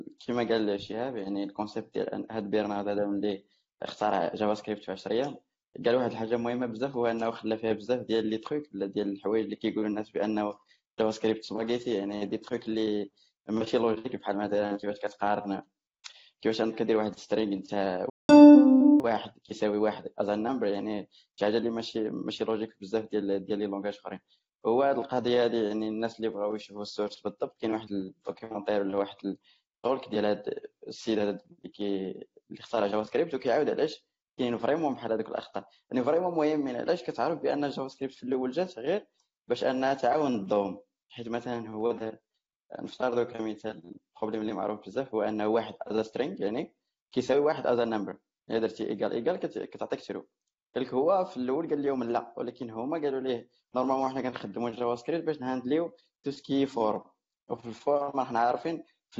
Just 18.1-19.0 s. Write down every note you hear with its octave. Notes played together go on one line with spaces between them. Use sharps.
D4
C4
D4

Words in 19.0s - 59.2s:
واحد كيساوي واحد as number يعني شي حاجة اللي ماشي ماشي logique بزاف ديال ديال les langages أخرين هو هاد القضية هادي يعني الناس اللي بغاو يشوفوا ال source بالضبط كاين واحد ال documentaire ولا واحد ال talk ديال هاد السيد هذا اللي كي اللي اختار جافا سكريبت وكيعاود علاش كاين vraiment بحال هذوك الأخطاء. يعني vraiment مهمين علاش كتعرف بأن جافا سكريبت في الأول جات غير باش أنها تعاون ال DOM حيت مثلا هو دار نفترضوا كمثال ال problème اللي معروف بزاف هو أنه واحد as string يعني كيساوي واحد as number يعني درتي égal égal كتعطيك true قال لك هو في الأول قال لهم لا ولكن هما قالوا ليه؟ normalement حنا كنخدموا جافا سكريبت باش ن handle يو tout ce qui form. وفي ال form راحنا عارفين في